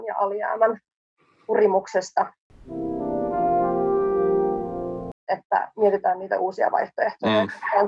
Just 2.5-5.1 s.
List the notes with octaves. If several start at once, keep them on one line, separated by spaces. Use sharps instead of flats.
E2 C3 E3 A#3 E4
D4
C3 F3 A#3 F4
G4
G2 F3 A#3
A#2 F3 A3 C4 F4